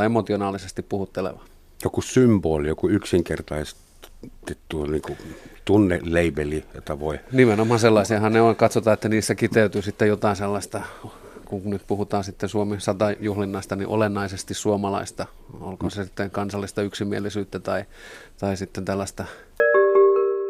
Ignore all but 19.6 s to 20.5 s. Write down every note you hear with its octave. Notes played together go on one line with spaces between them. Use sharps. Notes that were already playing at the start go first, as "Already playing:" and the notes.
Already playing: A#4 D5
G4
G4
A#4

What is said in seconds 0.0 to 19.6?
emotionaalisesti puhutteleva. Joku symboli, joku yksinkertaistettu niin kuin tunneleibeli, jota voi... Nimenomaan sellaisiahan ne on. Katsotaan, että niissä kiteytyy sitten jotain sellaista kun nyt puhutaan sitten Suomen sata juhlinnasta, niin olennaisesti suomalaista, olkoon se sitten kansallista yksimielisyyttä tai, tai sitten tällaista